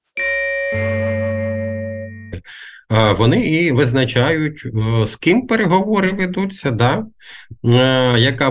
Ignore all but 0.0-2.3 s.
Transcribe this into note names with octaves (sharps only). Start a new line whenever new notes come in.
C#5 A#6 D7
G2 A3 C7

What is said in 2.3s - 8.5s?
е, вони і визначають, е, з ким переговори ведуться, да? яка